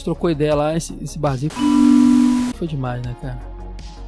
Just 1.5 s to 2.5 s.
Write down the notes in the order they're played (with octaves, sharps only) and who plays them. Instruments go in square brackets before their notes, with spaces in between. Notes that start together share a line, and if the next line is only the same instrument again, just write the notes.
[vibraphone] B3 D4